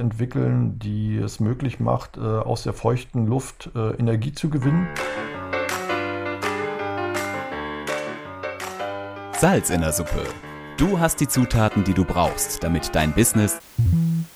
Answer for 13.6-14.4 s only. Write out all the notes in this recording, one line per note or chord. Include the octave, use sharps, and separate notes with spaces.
A#2
F2
E3